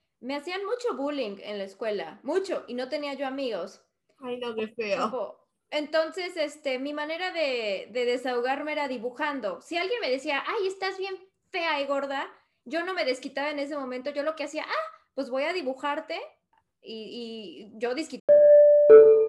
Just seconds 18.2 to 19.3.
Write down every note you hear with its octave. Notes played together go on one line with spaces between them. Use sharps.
D5
A4